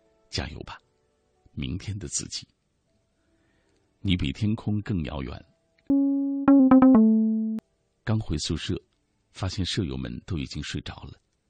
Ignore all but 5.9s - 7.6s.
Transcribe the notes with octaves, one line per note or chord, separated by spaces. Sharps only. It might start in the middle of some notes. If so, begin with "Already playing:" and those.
Already playing: C#4
C#4
C4
C4
C4
A3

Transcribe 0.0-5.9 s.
加油吧，明天的自己。你比天空更遥远。